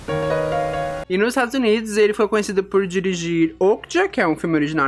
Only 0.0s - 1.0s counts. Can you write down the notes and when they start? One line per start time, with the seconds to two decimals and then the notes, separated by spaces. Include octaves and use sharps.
0.08 D#2 D#3 A#4 C#5
0.23 C#5
0.30 B4 D#5
0.52 C#5 F5
0.73 C#5 F5